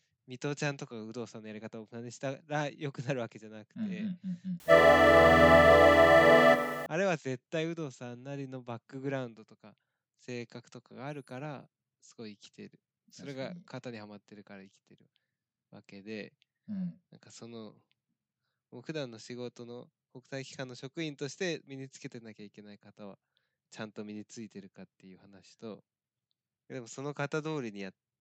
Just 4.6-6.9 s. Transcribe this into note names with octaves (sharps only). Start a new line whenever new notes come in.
E2 D3 E3 D5 E5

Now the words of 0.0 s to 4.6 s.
水戸ちゃんとかが有働さんのやり方を真似したら良くなるわけじゃなくて、うんうんうんうん。